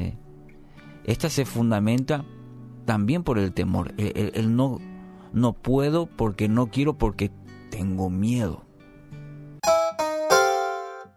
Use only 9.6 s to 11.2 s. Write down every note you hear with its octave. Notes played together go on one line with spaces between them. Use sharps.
E4 G#5
D#4
G4 A4 C5 F5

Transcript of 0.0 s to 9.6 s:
¿eh? Esta se fundamenta también por el temor. El, no, no puedo porque no quiero porque tengo miedo.